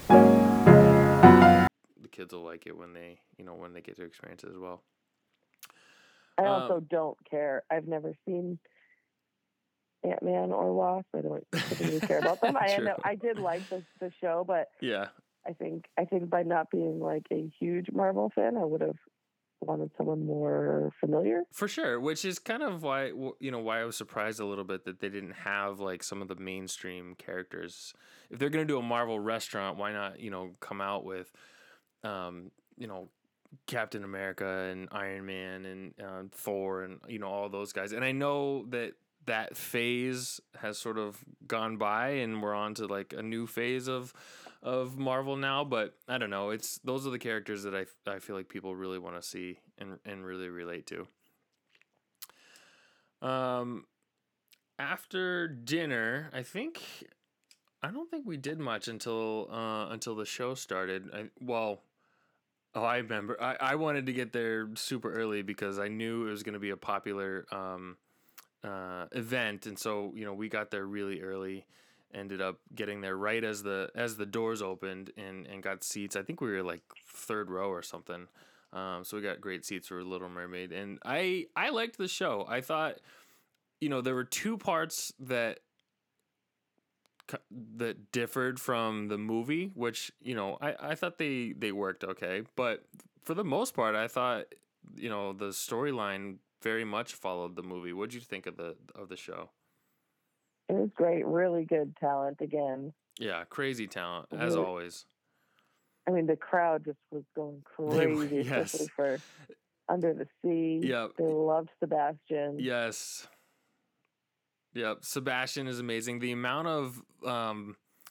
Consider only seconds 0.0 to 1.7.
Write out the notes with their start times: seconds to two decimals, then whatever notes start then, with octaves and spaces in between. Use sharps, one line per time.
0.09 G#2 F#3 A#3 C#4 G#5
0.66 F2 C#3 F3 G#3
1.23 F#2 F3 B3 F#5
1.42 F5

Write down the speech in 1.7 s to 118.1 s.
the kids will like it when they you know when they get to experience it as well. I Um, also don't care. I've never seen Ant Man or Wasp. I don't particularly care about them. I know I did like the the show, but Yeah, I think I think by not being like a huge Marvel fan, I would have wanted someone more familiar. For sure, which is kind of why you know why I was surprised a little bit that they didn't have like some of the mainstream characters. If they're gonna do a Marvel restaurant, why not you know come out with, um, you know, Captain America and Iron Man and um, Thor and you know all those guys. And I know that that phase has sort of gone by and we're on to like a new phase of of Marvel now, but I don't know. It's those are the characters that I, I feel like people really want to see and and really relate to. Um after dinner, I think I don't think we did much until uh until the show started. I well Oh, I remember. I, I wanted to get there super early because I knew it was going to be a popular um, uh, event, and so you know we got there really early. Ended up getting there right as the as the doors opened and and got seats. I think we were like third row or something. Um, so we got great seats for Little Mermaid, and I I liked the show. I thought, you know, there were two parts that that differed from the movie, which you know I, I thought they they worked okay, but for the most part, I thought you know the storyline very much followed the movie. What did you think of the of the show? It was great, really good talent again. Yeah, crazy talent as always. I mean, the crowd just was going crazy, yes. especially for Under the Sea. Yep. They loved Sebastian. Yes. Yep. Sebastian is amazing. The amount of um,